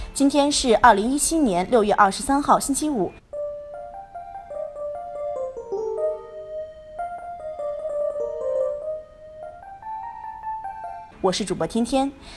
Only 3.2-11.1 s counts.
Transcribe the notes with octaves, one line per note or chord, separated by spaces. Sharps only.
D5
F5
G5
F5
G5
D5
D#5
D5
F5
D5
C5
A#4
G4
A4
D#5
F5
F5
D#5
D5
D#5
D5
D#5
D5
A#4
C5
C5
D5
D#5
F5
G5
A5
A#5
A5
A5
G5
F5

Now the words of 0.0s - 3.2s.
今天是二零一七年六月二十三号，星期五。